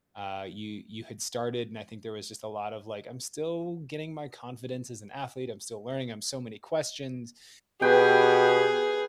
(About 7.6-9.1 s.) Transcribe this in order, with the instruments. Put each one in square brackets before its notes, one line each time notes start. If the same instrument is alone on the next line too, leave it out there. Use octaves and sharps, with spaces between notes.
[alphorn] B2 [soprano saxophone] G4 [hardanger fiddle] G#4 [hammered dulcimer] B4 G5